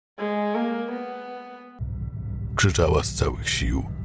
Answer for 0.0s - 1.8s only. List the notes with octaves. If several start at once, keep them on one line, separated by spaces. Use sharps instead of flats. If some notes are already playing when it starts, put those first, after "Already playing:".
G#3
A#3
B3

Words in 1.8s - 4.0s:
Krzyczała z całych sił,